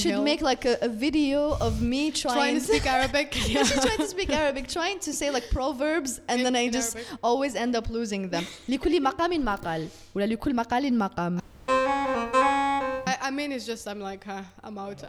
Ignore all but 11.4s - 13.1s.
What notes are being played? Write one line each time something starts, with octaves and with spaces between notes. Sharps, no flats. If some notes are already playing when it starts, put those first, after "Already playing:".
C4
C#4
C4
A#3
C4
C#4
C4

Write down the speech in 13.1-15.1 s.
I, I mean, it's just I'm like, huh, I'm out.